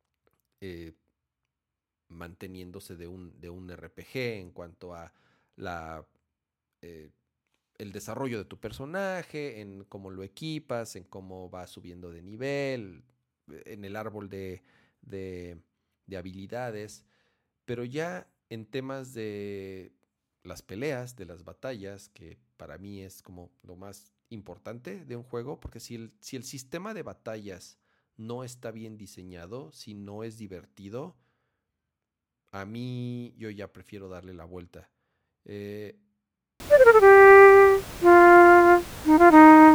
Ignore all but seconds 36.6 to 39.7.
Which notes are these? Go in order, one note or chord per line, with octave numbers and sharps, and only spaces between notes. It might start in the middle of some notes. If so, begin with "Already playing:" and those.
D5
C5
A#4
A4
G4
F4
D#4
F4
D#4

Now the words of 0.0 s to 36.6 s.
eh, manteniéndose de un, de un RPG en cuanto a la, eh, el desarrollo de tu personaje, en cómo lo equipas, en cómo va subiendo de nivel, en el árbol de, de, habilidades, pero ya en temas de las peleas, de las batallas, que para mí es como lo más importante de un juego, porque si el, si el sistema de batallas no está bien diseñado, si no es divertido, a mí yo ya prefiero darle la vuelta. Eh,